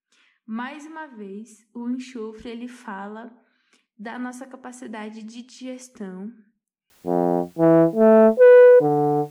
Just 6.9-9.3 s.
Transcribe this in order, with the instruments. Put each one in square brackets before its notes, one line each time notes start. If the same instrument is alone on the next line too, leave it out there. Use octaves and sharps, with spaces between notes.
[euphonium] F2
E3
A3
B4
D3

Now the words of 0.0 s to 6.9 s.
Mais uma vez, o enxofre ele fala da nossa capacidade de digestão,